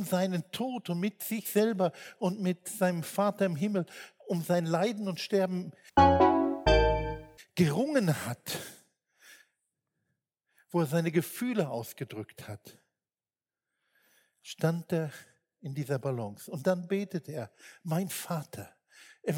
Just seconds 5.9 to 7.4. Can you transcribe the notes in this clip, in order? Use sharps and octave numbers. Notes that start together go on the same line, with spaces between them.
F2 C#4 G#5 F#6
C#4 E4 F#4
A1 D#3 A5 G6 D7